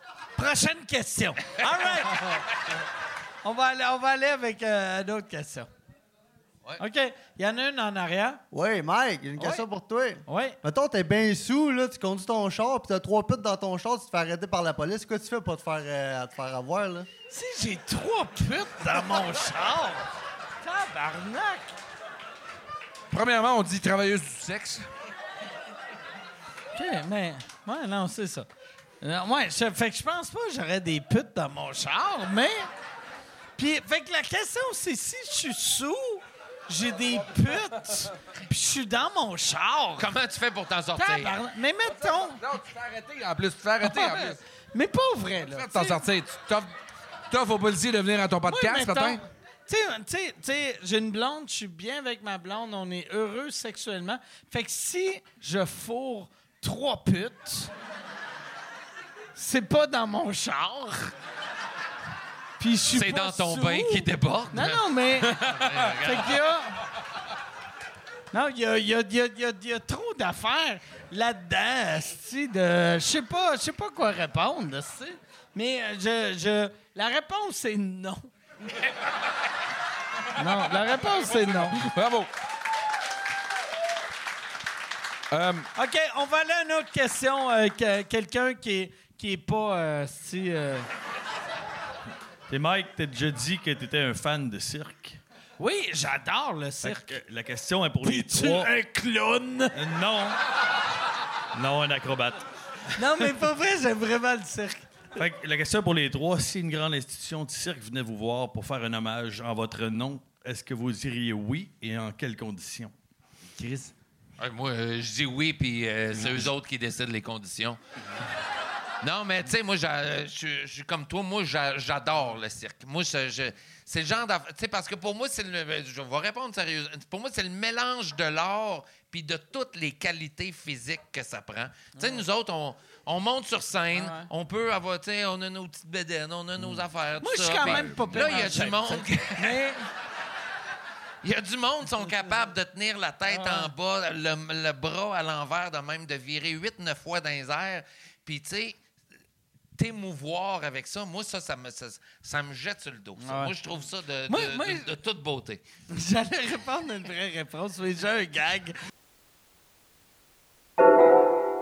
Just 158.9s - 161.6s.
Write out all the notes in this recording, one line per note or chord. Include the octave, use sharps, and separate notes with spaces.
D#4 G4 B4 C5 E5 A5
F4 F#5 G#5 E6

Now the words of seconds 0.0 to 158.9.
Prochaine question. All right. on, va aller, on va aller avec euh, une autre question. Ouais. OK. Il y en a une en arrière. Oui, Mike, j'ai une question Ouais. pour toi. Oui. Mettons, t'es bien sous, là, tu conduis ton char, puis t'as trois putes dans ton char, tu te fais arrêter par la police. Quoi tu fais pour te faire, euh, te faire avoir, là? Si j'ai trois putes dans mon char. Tabarnak. Premièrement, on dit travailleuse du sexe. OK, mais... Ouais, non, c'est ça. Euh, ouais, je, fait que je pense pas que j'aurais des putes dans mon char, mais... Puis, fait que la question, c'est si je suis sous, j'ai des putes, puis je suis dans mon char. Comment tu fais pour t'en sortir? Tabarnak. Mais mettons... Non, tu te fais arrêter en plus. Tu te fais arrêter en plus. Mais pas vrai, là. Tu t'en sortir. Tu t'offres t'offres aux policiers de venir à ton podcast, peut-être? mettons, Tu sais, tu sais, tu sais, j'ai une blonde, je suis bien avec ma blonde, on est heureux sexuellement. Fait que si je fourre trois putes, c'est pas dans mon char. Puis je suis C'est dans ton sous. bain qui déborde. Non, non, mais. fait qu'il y a. Non, il y a, y a- y a- y a- il y a trop d'affaires là-dedans, de. Je sais pas, je sais pas quoi répondre. Mais euh, je, je. La réponse, c'est non. non, la réponse, c'est non. Bravo. Euh, OK, on va aller à une autre question. euh, que- Quelqu'un qui est, qui est pas euh, si. euh, T'es Mike, t'as déjà dit que t'étais un fan de cirque. Oui, j'adore le Fait cirque. que la question est pour les Es-tu trois. un clown? Euh, non. Non, un acrobate. non, mais pas vrai, j'aime vraiment le cirque. Fait que la question est pour les trois. Si une grande institution de cirque venait vous voir pour faire un hommage en votre nom, est-ce que vous diriez oui et en quelles conditions? Chris? Ouais, moi, euh, je dis oui, puis euh, c'est eux autres qui décident les conditions. Non, mais tu sais, moi, je suis comme toi. Moi, j'a- j'adore le cirque. Moi, je- c'est le genre d'affaire. Tu sais, parce que pour moi, c'est le. Je vais répondre sérieusement. Pour moi, c'est le mélange de l'art puis de toutes les qualités physiques que ça prend. Tu sais, nous autres, on, on monte sur scène, ouais. on peut avoir, tu sais, on a nos petites bédaines, on a nos affaires. Moi, je suis quand même pas Là, il y a du monde. Mais, Il y a du monde qui sont capables de tenir la tête en bas, le, le bras à l'envers, de même de virer 8-9 fois dans les airs. Puis, tu sais, t'émouvoir avec ça, moi, ça, ça me, ça, ça me jette sur le dos. ça. Ouais. Moi, je trouve ça de, Moi- de- moi- de- de toute beauté. J'allais répondre à une vraie réponse, mais j'ai un gag.